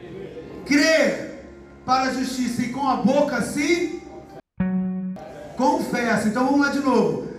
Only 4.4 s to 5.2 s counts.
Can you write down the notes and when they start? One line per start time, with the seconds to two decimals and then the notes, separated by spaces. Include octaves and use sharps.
4.60 F#3